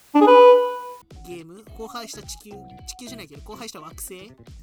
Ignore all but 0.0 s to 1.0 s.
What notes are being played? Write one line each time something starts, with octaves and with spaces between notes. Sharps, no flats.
D4
G#4
B4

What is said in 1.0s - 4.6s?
ゲーム、荒廃した地球、地球じゃないけど、荒廃した惑星